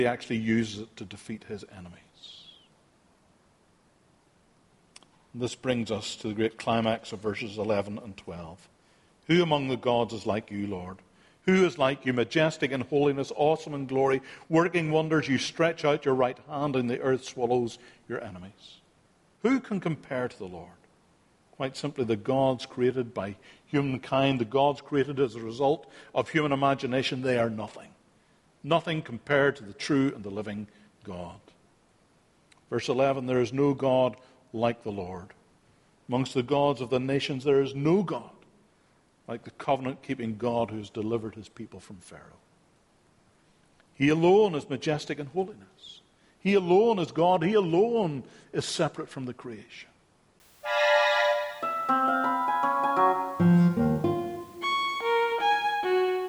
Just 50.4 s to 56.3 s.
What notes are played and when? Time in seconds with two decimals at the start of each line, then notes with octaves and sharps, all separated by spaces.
50.62 D5 F5 G#5 A5 B5 A#6
51.63 E5
51.89 C4
52.08 F5
52.24 B5
52.48 G#5
52.63 C#4
52.83 G#5
52.96 F#3
53.40 F3
53.77 D#2 A#3
54.04 F4
54.62 C#6
55.03 A#4
55.41 G#5
55.83 F#4